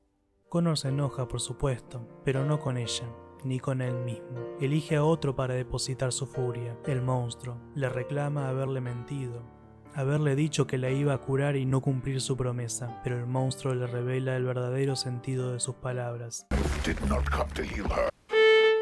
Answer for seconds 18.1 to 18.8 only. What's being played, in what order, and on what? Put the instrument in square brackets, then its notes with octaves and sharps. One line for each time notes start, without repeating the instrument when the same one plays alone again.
[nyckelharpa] A4